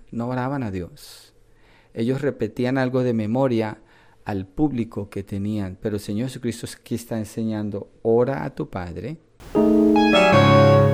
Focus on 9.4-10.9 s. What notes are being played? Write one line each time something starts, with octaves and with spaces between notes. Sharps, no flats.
A3 D#4 G#4
G#5
F#3 G3 D5 E5
G#2 C#3 F3 F#4 C#5